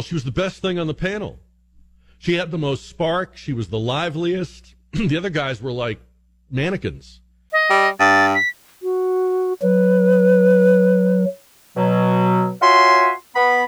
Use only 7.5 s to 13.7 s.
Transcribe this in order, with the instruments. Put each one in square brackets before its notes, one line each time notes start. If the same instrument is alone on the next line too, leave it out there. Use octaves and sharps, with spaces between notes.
[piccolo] D#5
[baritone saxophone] G3
[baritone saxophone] G2 [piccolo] A6
[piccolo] B6
[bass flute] F#4
[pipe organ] F#3 [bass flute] B4
[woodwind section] B2 F#3
F4 F#4 C#5 E5 G#5 C6
B3 B5